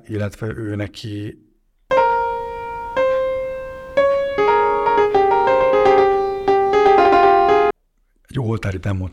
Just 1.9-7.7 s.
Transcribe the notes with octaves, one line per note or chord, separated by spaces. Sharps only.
C5
A#4
C5
C#5
G#4
A#4
A#4
G#4
G4
A#4
C5
C5
G#4
G4
G4
G4
G#4
G4
F4
G4
F4
G4
G#4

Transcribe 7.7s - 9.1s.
egy oltári